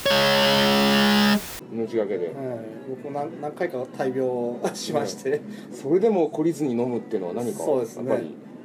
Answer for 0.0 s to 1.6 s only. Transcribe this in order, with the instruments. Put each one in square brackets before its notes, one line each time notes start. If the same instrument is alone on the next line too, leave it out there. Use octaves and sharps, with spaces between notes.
[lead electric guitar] G#3 C#5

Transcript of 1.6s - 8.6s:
命がけで。はい、僕も何何回か大病しまして、それでも懲りずに飲むっていうのは何かそうですね。